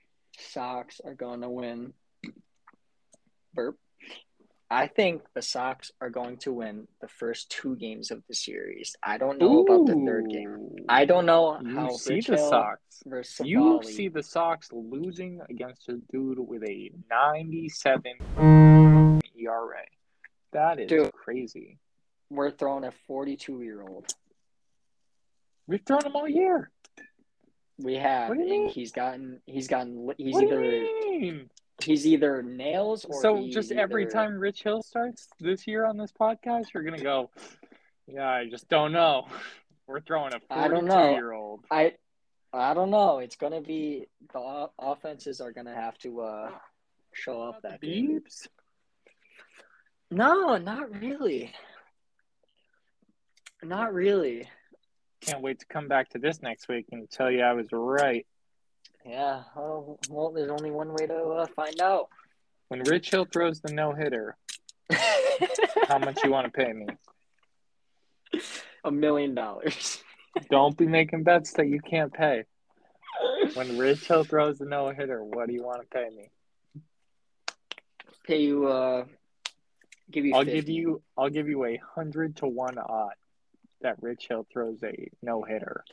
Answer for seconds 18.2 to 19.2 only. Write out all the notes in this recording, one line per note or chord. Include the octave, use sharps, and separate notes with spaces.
D#3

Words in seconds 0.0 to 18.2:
Sox are going to win. Burp. I think the Sox are going to win the first two games of the series. I don't know about the third game. I don't know You how see Rich the Hill Sox. versus You Civale- see the Sox losing against a dude with a 97